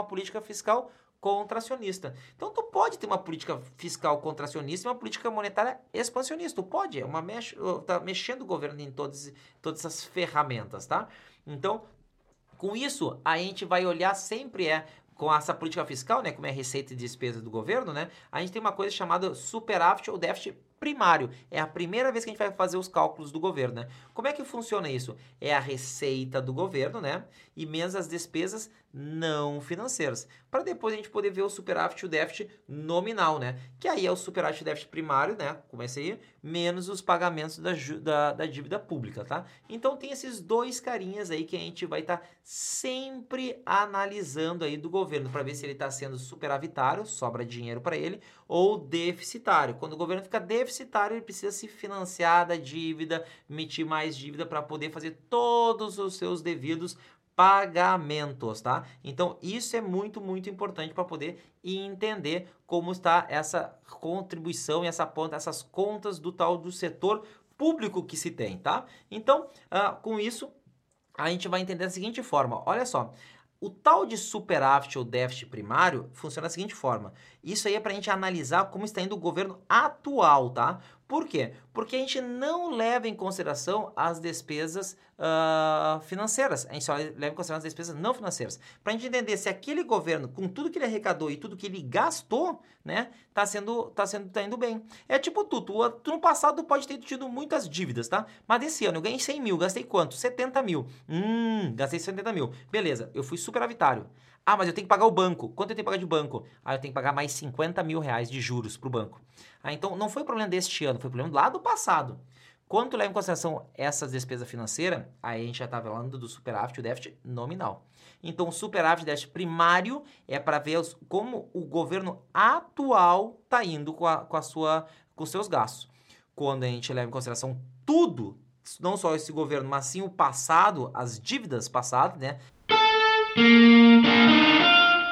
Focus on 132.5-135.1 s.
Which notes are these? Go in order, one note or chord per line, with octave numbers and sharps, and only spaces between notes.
A4 A5
A#3
A#3 D4
D4 D#4
F4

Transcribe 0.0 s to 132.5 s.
política fiscal contracionista. Então tu pode ter uma política fiscal contracionista e uma política monetária expansionista. Tu pode, é uma mexe, tá mexendo o governo em todas, todas essas ferramentas, tá? Então, com isso, a gente vai olhar sempre é com essa política fiscal, né, como é receita e despesa do governo, né, a gente tem uma coisa chamada superávit ou déficit primário. É a primeira vez que a gente vai fazer os cálculos do governo, né? Como é que funciona isso? É a receita do governo, né? E menos as despesas não financeiras. Para depois a gente poder ver o superávit e o déficit nominal, né? Que aí é o superávit e déficit primário, né? Começa aí, menos os pagamentos da, da, da, dívida pública, tá? Então tem esses dois carinhas aí que a gente vai estar tá sempre analisando aí do governo para ver se ele está sendo superavitário, sobra dinheiro para ele, ou deficitário. Quando o governo fica deficitário, deficitário, ele precisa se financiar da dívida, emitir mais dívida para poder fazer todos os seus devidos pagamentos, tá? Então, isso é muito, muito importante para poder entender como está essa contribuição e essa essas contas do tal do setor público que se tem, tá? Então, uh, com isso, a gente vai entender da seguinte forma: olha só, o tal de superávit ou déficit primário funciona da seguinte forma. Isso aí é para a gente analisar como está indo o governo atual, tá? Por quê? Porque a gente não leva em consideração as despesas uh, financeiras. A gente só leva em consideração as despesas não financeiras. Para a gente entender se aquele governo, com tudo que ele arrecadou e tudo que ele gastou, né, tá sendo, tá sendo, tá indo bem. É tipo tu, tu, tu no passado pode ter tido muitas dívidas, tá? Mas desse ano eu ganhei 100 mil, gastei quanto? 70 mil. Hum, gastei 70 mil. Beleza, eu fui superavitário. Ah, mas eu tenho que pagar o banco. Quanto eu tenho que pagar de banco? Ah, eu tenho que pagar mais 50 mil reais de juros para o banco. Ah, então não foi problema deste ano, foi problema lá do passado. Quando leva em consideração essas despesas financeiras, aí a gente já está falando do superávit e o déficit nominal. Então, o superávit e déficit primário é para ver os, como o governo atual está indo com, a, com, a sua, com os seus gastos. Quando a gente leva em consideração tudo, não só esse governo, mas sim o passado, as dívidas passadas, né?